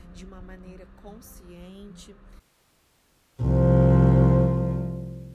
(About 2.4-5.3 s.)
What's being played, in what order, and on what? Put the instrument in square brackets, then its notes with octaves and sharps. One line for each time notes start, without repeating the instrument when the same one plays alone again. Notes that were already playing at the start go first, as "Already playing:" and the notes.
[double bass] C2 F3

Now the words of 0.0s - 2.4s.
de uma maneira consciente